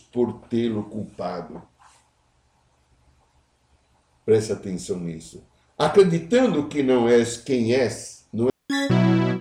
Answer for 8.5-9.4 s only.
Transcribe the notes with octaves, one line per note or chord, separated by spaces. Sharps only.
C#4 G#6 A6 B6
B2 F#3 E4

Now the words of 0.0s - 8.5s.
por tê-lo culpado. Preste atenção nisso. Acreditando que não és quem és, não